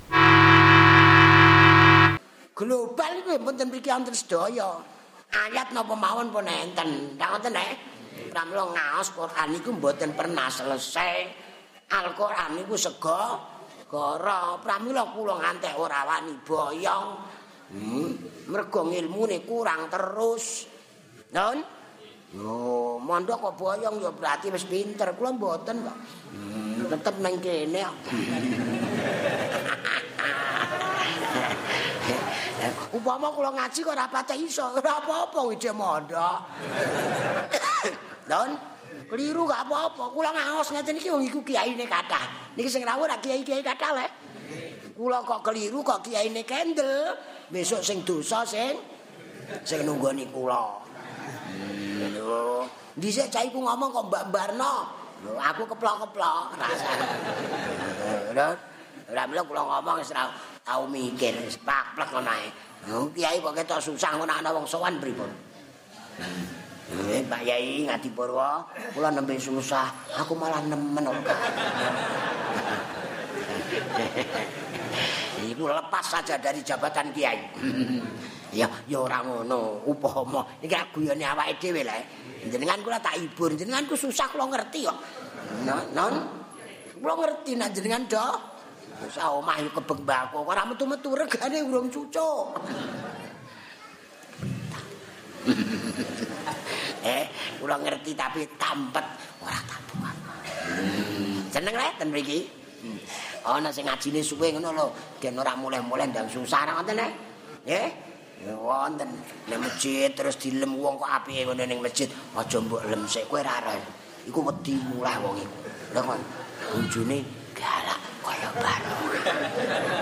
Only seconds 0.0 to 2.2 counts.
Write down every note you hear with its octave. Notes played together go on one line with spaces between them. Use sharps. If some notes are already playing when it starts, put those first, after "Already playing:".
G#2 D3 E4 F#4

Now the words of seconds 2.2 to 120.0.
global kuwi mboten mriki wonten sedaya. Ayat napa mawon pun enten. Ndak ngoten nek. Pramila ngaos Quran niku mboten pernah selesai. Al-Qur'an niku sego gara pramila kula ngantek ora wani boyong. Hmm, mergo ilmune kurang terus. Non? Yo, mondok kok boyong ya berarti wis pinter. Kula mboten kok. Hmm, tetep nang kene. Upama kula ngaji kok ora pate iso, ora apa-apa ide mondok. Don, keliru gak apa-apa. Kula ngaos ngeten iki wong iku kiyaine kathah. Niki sing rawuh ra kiai-kiai kathah le. Kula kok keliru kok kiyaine kendel. Besok sing dosa sing sing nunggoni kula. Lho, dhisik cah iku ngomong kok Mbak Barno. Aku keplok-keplok rasane. Lho, ora kula ngomong wis tau mikir wis paplek ngono ae. Kiai kok ketok susah ngono ana wong sowan pripun? Eh, Pak Yai ngati kula nembe susah, aku malah nemen kok. Iku lepas saja dari jabatan kiai. ya, ya ora ngono, upama iki guyone awake dhewe lho. Jenengan kula tak hibur, jenengan ku susah kula ngerti kok. Non, kula ngerti nek jenengan do Wis omah yo mbako, ora metu-metu regane urung cucuk. eh, kula ngerti tapi tampet ora tampukan. Hmm. Seneng lek ten mriki. Ana sing ngajine suwe ngono lho, den ora mulih-mulih ndang susah nang ngoten eh. Nggih. Wonten nek masjid terus dilem wong kok apike ngene ning masjid, aja mbok lem sik kowe ora Iku wedi mulih wong iku. Lha kok bojone galak kaya baru.